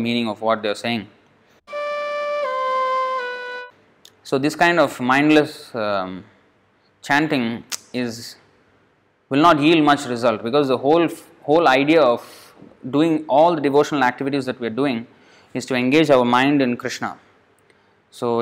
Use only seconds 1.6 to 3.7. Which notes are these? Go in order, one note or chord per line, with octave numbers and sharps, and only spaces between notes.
D5
C5
B4